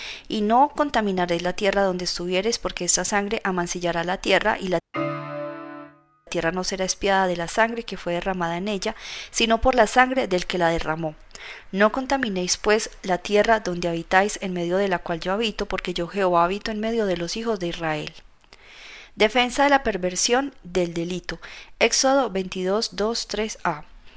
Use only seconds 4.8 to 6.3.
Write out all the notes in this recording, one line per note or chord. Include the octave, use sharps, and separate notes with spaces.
D3 D4 E4 D#6 C7 F7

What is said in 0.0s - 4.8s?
Y no contaminaréis la tierra donde estuvieres, porque esta sangre amancillará la tierra, y la